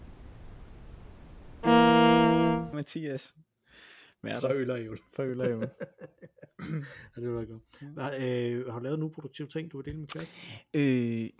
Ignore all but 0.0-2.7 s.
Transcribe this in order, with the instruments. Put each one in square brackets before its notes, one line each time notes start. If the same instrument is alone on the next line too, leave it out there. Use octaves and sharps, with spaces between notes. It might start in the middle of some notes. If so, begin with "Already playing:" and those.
[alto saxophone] E3 [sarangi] A#3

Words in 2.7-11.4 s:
Mathias. Fra øl og jul. For øl og jul. Ja, det var godt. Nej, øh, har du lavet nogle produktive ting, du vil dele med klassen? Øh,